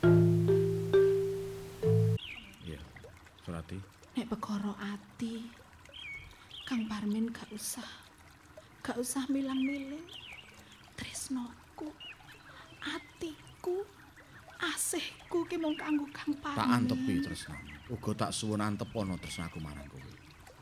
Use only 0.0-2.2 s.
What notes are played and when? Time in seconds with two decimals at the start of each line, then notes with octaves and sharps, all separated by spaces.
0.03 A2 E3 F4
0.48 G4
0.94 G4
1.83 A2 E3 A4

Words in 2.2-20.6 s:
iya. Surati, Nek perkara ati, Kang Parmin gak usah. Gak usah milang-miling. Tresnoku, atiku, asihku ki mung kanggo Kang Parmin. tak antepi tresnamu. Uga tak suwun antep ana tresnaku marang kowe.